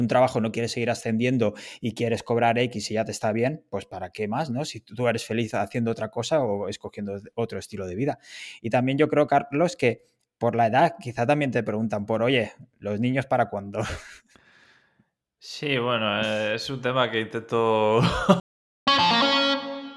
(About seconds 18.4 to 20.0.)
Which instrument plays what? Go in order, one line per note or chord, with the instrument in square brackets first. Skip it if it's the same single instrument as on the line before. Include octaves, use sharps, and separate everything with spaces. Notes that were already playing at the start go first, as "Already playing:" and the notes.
[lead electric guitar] C#4
F3
A#3
C#4